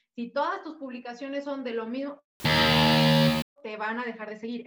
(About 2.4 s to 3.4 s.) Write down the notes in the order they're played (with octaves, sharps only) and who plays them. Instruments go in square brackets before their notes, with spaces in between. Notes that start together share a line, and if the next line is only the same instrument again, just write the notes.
[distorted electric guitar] D#2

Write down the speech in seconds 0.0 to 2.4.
Si todas tus publicaciones son de lo mismo,